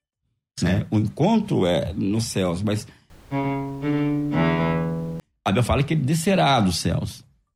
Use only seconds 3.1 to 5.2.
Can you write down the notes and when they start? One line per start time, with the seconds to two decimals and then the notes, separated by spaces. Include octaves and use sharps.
3.32 C#3
3.82 D3
4.33 E2 E3